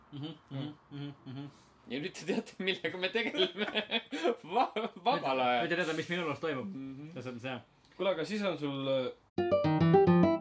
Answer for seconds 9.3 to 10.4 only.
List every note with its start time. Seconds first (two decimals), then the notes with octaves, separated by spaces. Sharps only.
9.38 F4
9.51 D5
9.64 D#3
9.80 E3
9.93 G4
10.07 F3
10.23 E4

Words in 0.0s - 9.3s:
Mhm, ja nüüd te teate, millega me tegeleme Va vabal nüüd ajal. te teate, mis minu elus toimub. Mhm. selles mõttes jah. kuule, aga siis on sul äh,